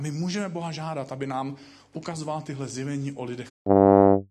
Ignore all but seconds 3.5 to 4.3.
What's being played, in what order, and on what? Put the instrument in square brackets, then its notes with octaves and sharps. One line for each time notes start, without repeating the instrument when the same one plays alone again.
[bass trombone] G2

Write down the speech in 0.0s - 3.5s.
my můžeme Boha žádat, aby nám ukazoval tyhle zjevení o lidech